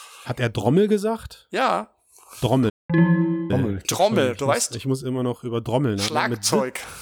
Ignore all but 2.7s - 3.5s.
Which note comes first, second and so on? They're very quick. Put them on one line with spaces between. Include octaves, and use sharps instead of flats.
E3 E4 F3